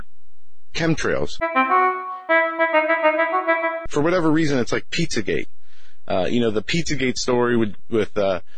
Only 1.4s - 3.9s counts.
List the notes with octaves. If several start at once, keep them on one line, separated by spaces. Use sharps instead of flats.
E4
C4
F#4
E4
E4
D#4
E4
D#4
E4
F#4
E4
E4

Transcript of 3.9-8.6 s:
For whatever reason, it's like Pizzagate. Uh, you know, the Pizzagate story with, with, uh,